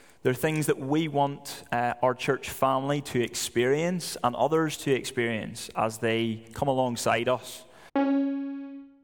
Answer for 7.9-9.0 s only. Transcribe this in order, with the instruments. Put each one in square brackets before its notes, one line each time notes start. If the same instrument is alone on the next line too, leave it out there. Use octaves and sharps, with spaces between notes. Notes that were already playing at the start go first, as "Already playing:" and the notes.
[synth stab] C#4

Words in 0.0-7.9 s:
They're things that we want uh, our church family to experience and others to experience as they come alongside us,